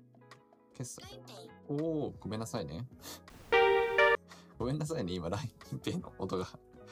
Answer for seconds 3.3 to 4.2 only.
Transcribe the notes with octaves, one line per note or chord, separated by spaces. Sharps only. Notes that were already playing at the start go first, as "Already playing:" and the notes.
G4 A#4
A#4 D5